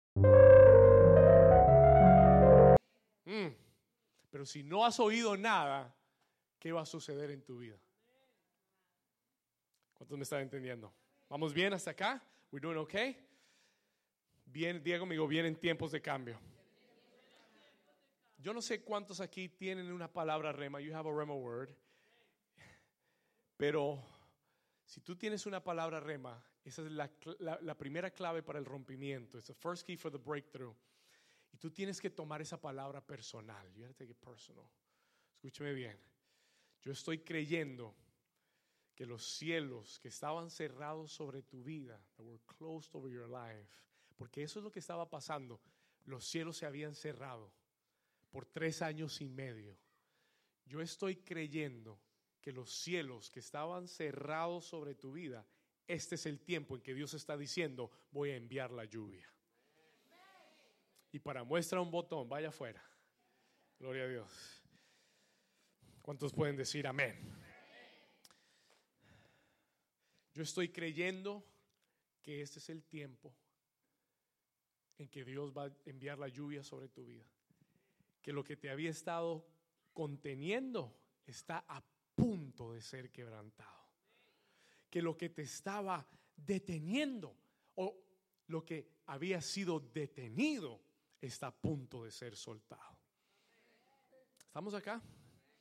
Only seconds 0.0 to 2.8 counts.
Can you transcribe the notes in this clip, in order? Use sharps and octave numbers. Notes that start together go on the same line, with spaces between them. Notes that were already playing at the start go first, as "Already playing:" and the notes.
G2
C5
G1 C#5
G1 C5
G1 A#4
G1 C5
E3
G1 D#5
E5
G1
C#2 F#5
C#3 E5
C#2 F5
F#3 F#5
F5
C#2 D#5
D5
C#2
C5
C#3 A#4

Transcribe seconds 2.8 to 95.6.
Mm. Pero si no has oído nada, ¿qué va a suceder en tu vida? ¿Cuántos me están entendiendo? ¿Vamos bien hasta acá? ¿We doing okay? Bien, diga conmigo, en tiempos de cambio. Yo no sé cuántos aquí tienen una palabra rema. You have a rema word. Pero si tú tienes una palabra rema, esa es la, primera clave para el rompimiento. Es the first key for the breakthrough. Y tú tienes que tomar esa palabra personal. You have take it personal. Escúcheme bien. Yo estoy creyendo que los cielos que estaban cerrados sobre tu vida, that were closed over your life, porque eso es lo que estaba pasando. Los cielos se habían cerrado por tres años y medio. Yo estoy creyendo que los cielos que estaban cerrados sobre tu vida, este es el tiempo en que Dios está diciendo, voy a enviar la lluvia. Y para muestra un botón, vaya afuera. Gloria a Dios. ¿Cuántos pueden decir amén? Yo estoy creyendo que este es el tiempo en que Dios va a enviar la lluvia sobre tu vida. Que lo que te había estado conteniendo está a punto de ser quebrantado. Que lo que te estaba deteniendo o lo que había sido detenido está a punto de ser soltado. ¿Estamos acá?